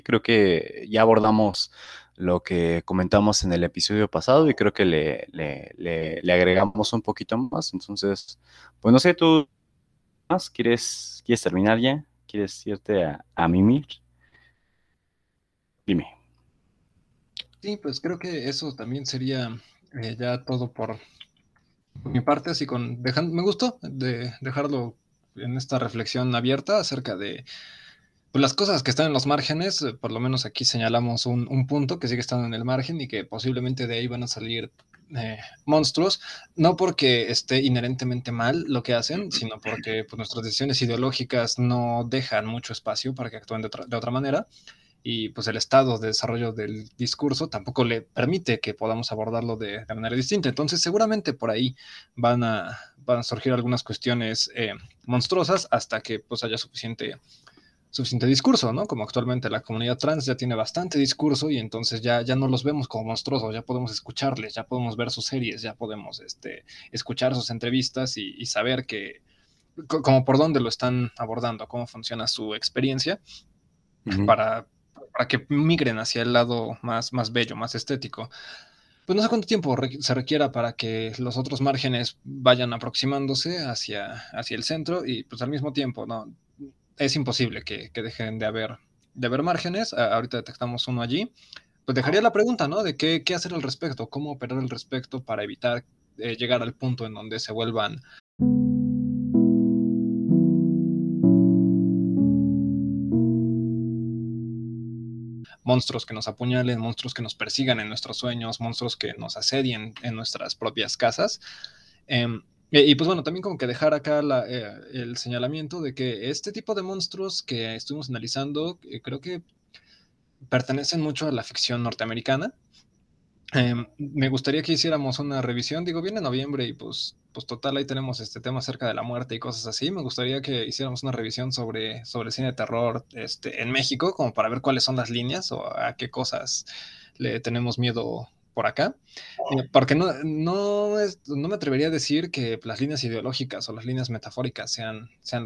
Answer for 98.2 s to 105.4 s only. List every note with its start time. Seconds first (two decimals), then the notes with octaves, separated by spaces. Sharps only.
98.39 E2 C#3 G#3 B3
99.34 B2 G#3 B3 E4
100.29 D#3 F#3 B3 E4
101.23 A#2 F#3 C#4 E4
102.17 E2 B2 G#3 C#4
103.12 B2 A#3 E4